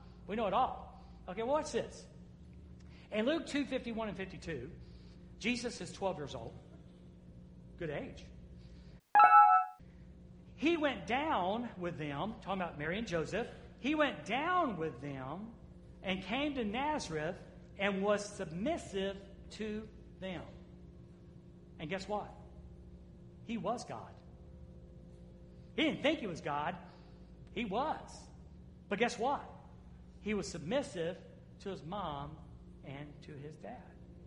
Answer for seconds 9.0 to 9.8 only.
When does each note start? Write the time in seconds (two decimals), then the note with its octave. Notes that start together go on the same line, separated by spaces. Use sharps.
9.15 G#5
9.19 E6
9.24 F#5